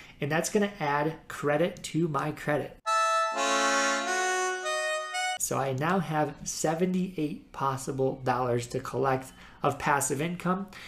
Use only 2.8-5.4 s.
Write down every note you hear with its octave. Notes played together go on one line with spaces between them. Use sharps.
E5 A5
A3 C#4 F4
F#4
D#5
F#5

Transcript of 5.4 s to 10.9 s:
So I now have 78 possible dollars to collect of passive income.